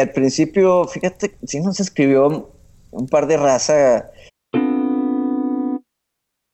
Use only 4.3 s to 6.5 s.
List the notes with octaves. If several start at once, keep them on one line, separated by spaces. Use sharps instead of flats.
B3 C4 D4 F4 A4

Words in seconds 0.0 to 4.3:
al principio, fíjate, sí nos escribió un par de raza